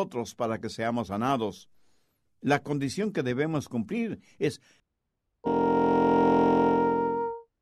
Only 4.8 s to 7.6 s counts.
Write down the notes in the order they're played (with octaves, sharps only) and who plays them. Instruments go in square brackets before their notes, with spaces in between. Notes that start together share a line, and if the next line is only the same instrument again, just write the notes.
[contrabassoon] F1 [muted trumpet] A#4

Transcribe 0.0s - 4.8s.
otros, para que seamos sanados. La condición que debemos cumplir es